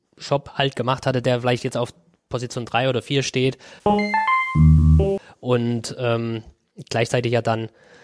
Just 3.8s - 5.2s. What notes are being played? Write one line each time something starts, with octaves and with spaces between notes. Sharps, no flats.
G#3
C7
A5
C6
D#2
D#2
G3